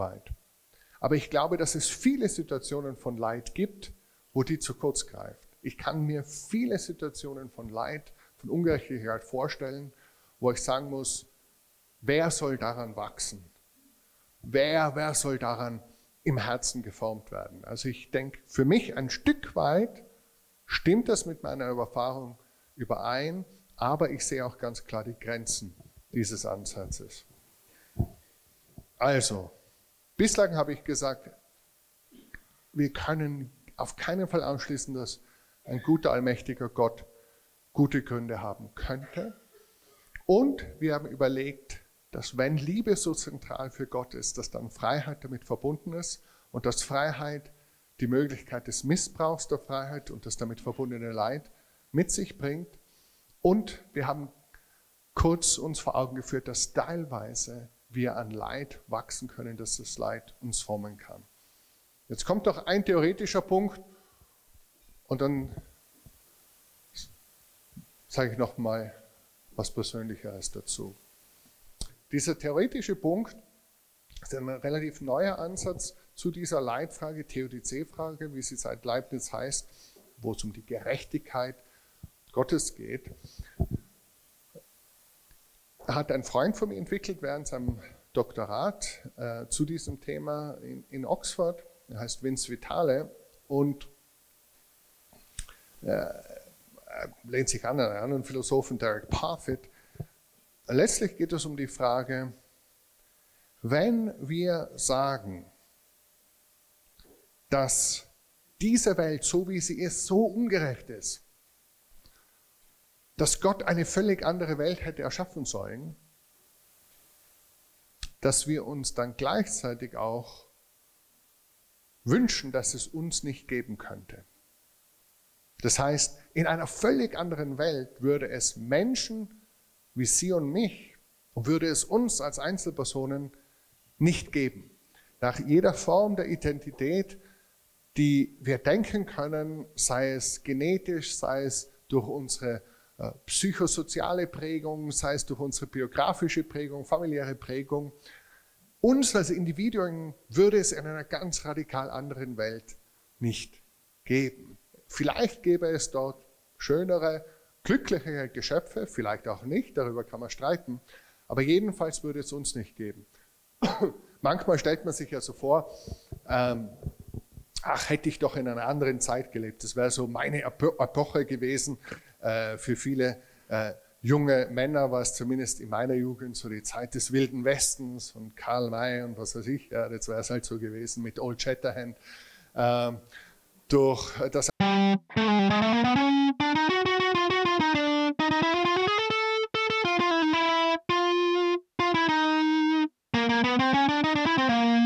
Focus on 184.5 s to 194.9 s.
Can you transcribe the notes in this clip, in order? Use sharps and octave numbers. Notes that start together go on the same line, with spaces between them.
G3
A3
G#3
G3
G#3
A3
A#3
B3
C#4
D4
D#4
F#4
F#4
F#4
F4
F#4
F4
D#4
D4
D#4
D#4
E4
F4
F4
F#4
G#4
A4
A4
A4
A4
F4
F4
E4
D#4
E4
F4
F4
E4
D#4
A#3
A#3
B3
C4
C#4
D4
D#4
D4
E4
C4
A#3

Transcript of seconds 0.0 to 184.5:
weit. Aber ich glaube, dass es viele Situationen von Leid gibt, wo die zu kurz greift. Ich kann mir viele Situationen von Leid, von Ungerechtigkeit vorstellen, wo ich sagen muss, wer soll daran wachsen? Wer, wer soll daran im Herzen geformt werden? Also ich denke, für mich ein Stück weit stimmt das mit meiner Erfahrung überein, aber ich sehe auch ganz klar die Grenzen dieses Ansatzes. Also, bislang habe ich gesagt, wir können auf keinen Fall ausschließen, dass ein guter, allmächtiger Gott gute Gründe haben könnte. Und wir haben überlegt, dass wenn Liebe so zentral für Gott ist, dass dann Freiheit damit verbunden ist und dass Freiheit die Möglichkeit des Missbrauchs der Freiheit und das damit verbundene Leid mit sich bringt. Und wir haben kurz uns vor Augen geführt, dass teilweise wir an Leid wachsen können, dass das Leid uns formen kann. Jetzt kommt noch ein theoretischer Punkt und dann sage ich noch mal was Persönlicheres dazu. Dieser theoretische Punkt ist ein relativ neuer Ansatz zu dieser Leitfrage, Theodizee-Frage, wie sie seit Leibniz heißt, wo es um die Gerechtigkeit Gottes geht. Hat ein Freund von mir entwickelt während seinem Doktorat äh, zu diesem Thema in, in, Oxford. Er heißt Vince Vitale und äh, lehnt sich an einen anderen Philosophen, Derek Parfit. Letztlich geht es um die Frage, wenn wir sagen, dass diese Welt, so wie sie ist, so ungerecht ist, dass Gott eine völlig andere Welt hätte erschaffen sollen, dass wir uns dann gleichzeitig auch wünschen, dass es uns nicht geben könnte. Das heißt, in einer völlig anderen Welt würde es Menschen wie Sie und mich würde es uns als Einzelpersonen nicht geben. Nach jeder Form der Identität, die wir denken können, sei es genetisch, sei es durch unsere äh, psychosoziale Prägung, sei es durch unsere biografische Prägung, familiäre Prägung. Uns als Individuen würde es in einer ganz radikal anderen Welt nicht geben. Vielleicht gäbe es dort schönere, glücklichere Geschöpfe, vielleicht auch nicht, darüber kann man streiten, aber jedenfalls würde es uns nicht geben. Manchmal stellt man sich ja so vor, ähm, ach, hätte ich doch in einer anderen Zeit gelebt. Das wäre so meine Epoche gewesen. Äh, für viele äh, junge Männer war es zumindest in meiner Jugend so die Zeit des Wilden Westens und Karl May und was weiß ich. Ja, das wäre es halt so gewesen mit Old Shatterhand. Äh, durch das